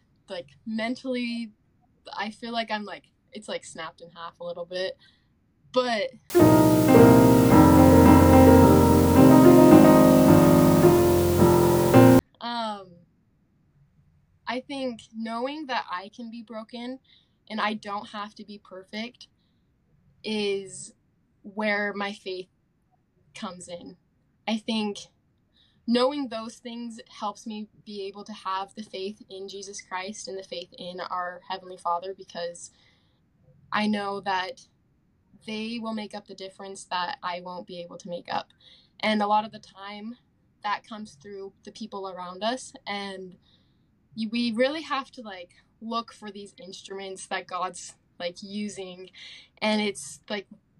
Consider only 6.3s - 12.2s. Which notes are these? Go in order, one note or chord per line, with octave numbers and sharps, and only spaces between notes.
F4
C2 A#2 F3 D#4
C4
C2 A#2 F3 A#3
F1 F2 D#3 C4
C4
A#3
F1 F2 D#3 C4
C4
C4
A#3
F1 F2 C3 D#3
F1 F2 C3 D#3 C4
D#4
F4
D#4
G#1 G#2 F3 C4
D#4
G#1 G#2 F3
F1 F2 F3 F4
F1 F2 F3
A#2 F3 C4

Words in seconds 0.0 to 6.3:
like mentally I feel like I'm like it's like snapped in half a little bit. But